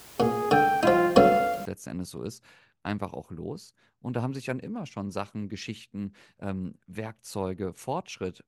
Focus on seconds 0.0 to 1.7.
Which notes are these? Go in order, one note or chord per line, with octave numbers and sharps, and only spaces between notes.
A#2 G#4
D3 G5
F3 D#4 F4
D3 F#3 B3 F5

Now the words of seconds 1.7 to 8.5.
letzten Endes so ist, einfach auch los. Und da haben sich dann immer schon Sachen, Geschichten, ähm, Werkzeuge, Fortschritt.